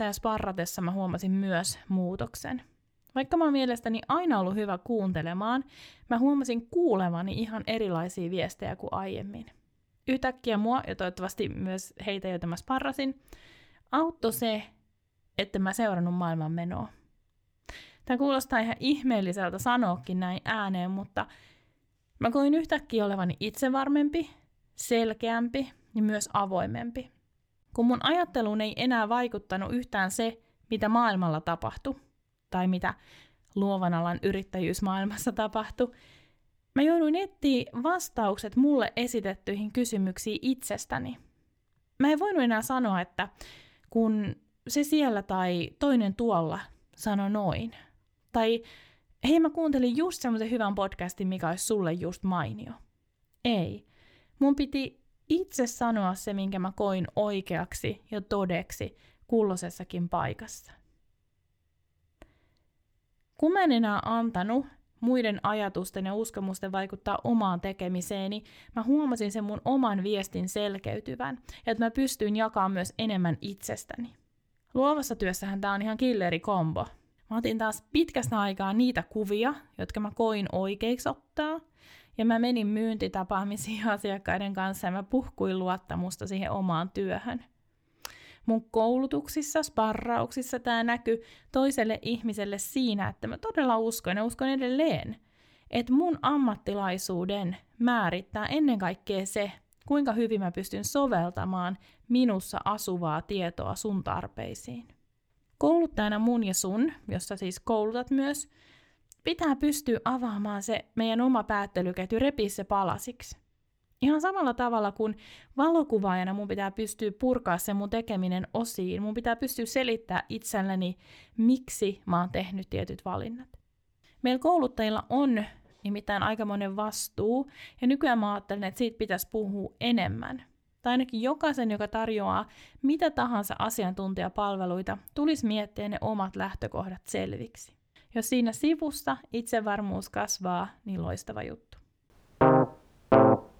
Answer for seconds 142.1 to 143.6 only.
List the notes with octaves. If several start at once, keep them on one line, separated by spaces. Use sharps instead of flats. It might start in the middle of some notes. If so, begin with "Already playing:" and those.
C3 D#3
A2 C3